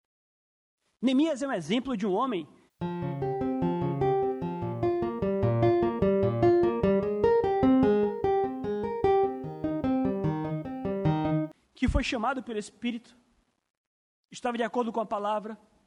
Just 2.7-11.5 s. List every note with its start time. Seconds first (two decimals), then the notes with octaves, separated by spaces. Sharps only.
2.81 F3
3.02 C#3
3.22 G4
3.41 C4
3.62 F3
3.81 C#3
4.01 G4
4.23 C4
4.42 F3
4.62 A#2
4.83 F4
5.02 A#3
5.22 G3
5.43 A#2
5.63 F4
5.83 A#3
6.02 G3
6.23 A#2
6.43 F4
6.63 A#3
6.83 G3
7.03 G#3
7.24 A#4
7.44 G4
7.63 C4
7.83 G#3
8.03 A#4
8.24 G4
8.44 C4
8.64 G#3
8.84 A#4
9.04 G4
9.23 C4
9.44 D#3
9.64 D#4
9.84 C4
10.05 G3
10.24 D#3
10.44 D#4
10.65 C4
10.85 G3
11.05 D#3
11.25 D#4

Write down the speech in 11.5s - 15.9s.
que foi chamado pelo Espírito estava de acordo com a palavra,